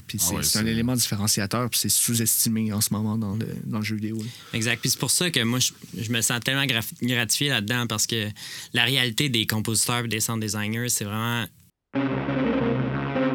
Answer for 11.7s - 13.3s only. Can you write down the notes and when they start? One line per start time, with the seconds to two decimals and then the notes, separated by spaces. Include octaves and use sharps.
11.95 C3 C#4
12.11 C#2
12.28 C#3 C#4
12.36 C4
12.44 C#2 A#3
12.53 C4
12.61 C3 A#3
12.77 C#2
12.94 C#3
13.16 C4